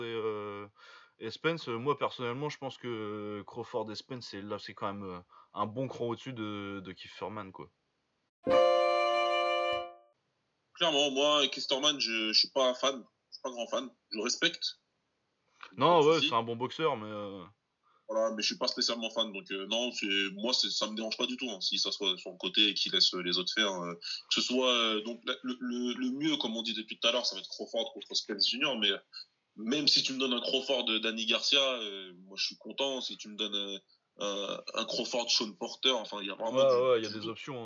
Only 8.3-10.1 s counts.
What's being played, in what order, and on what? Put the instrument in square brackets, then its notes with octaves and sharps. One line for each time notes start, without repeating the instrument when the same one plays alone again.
[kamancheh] F4 D5 [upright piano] C5